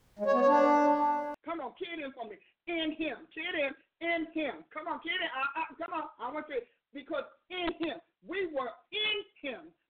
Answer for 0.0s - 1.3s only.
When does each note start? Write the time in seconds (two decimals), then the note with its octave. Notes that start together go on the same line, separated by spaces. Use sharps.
0.19 G#3
0.26 C#5
0.33 B3
0.40 C#5
0.47 D4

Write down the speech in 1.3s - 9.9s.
Come on, kid in for me. In Him. Kid in, in Him. Come on, kid in. I, I, come on. I want to because in Him. We were in Him